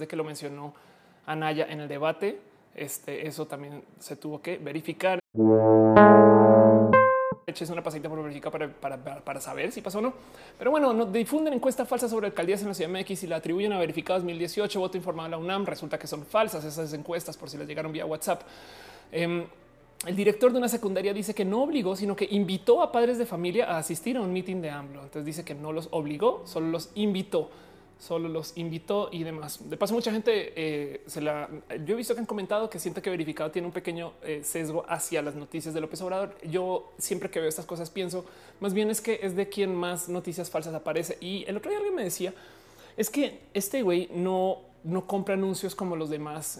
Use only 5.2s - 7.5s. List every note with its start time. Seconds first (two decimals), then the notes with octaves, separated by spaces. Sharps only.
5.37 A2
5.96 G#3
6.93 C5